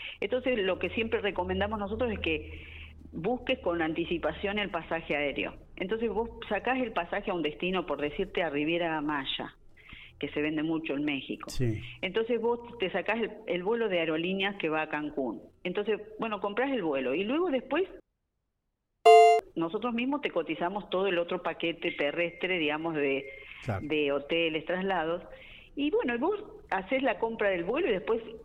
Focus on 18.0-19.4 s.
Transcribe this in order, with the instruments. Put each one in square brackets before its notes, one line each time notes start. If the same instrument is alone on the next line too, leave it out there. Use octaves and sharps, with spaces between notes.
[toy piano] A4 C6 [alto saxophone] F5